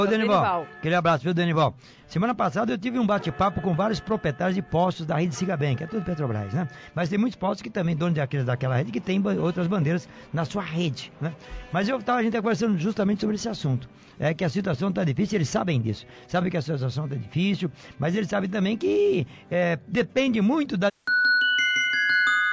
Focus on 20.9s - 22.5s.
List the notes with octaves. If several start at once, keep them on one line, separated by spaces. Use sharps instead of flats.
F#6
F#6
F#7
C7
C7
G#6
F#6
D#6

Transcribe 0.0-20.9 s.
Ô, Denival, Denival. Aquele abraço, viu, Denival? Semana passada eu tive um bate-papo com vários proprietários de postos da rede Sigaben, que é tudo Petrobras, né? Mas tem muitos postos que também, donos daqueles, daquela rede, que tem outras bandeiras na sua rede, né? Mas eu tava, a gente tá conversando justamente sobre esse assunto. É que a situação tá difícil, eles sabem disso. Sabem que a situação tá difícil, mas eles sabem também que é, depende muito da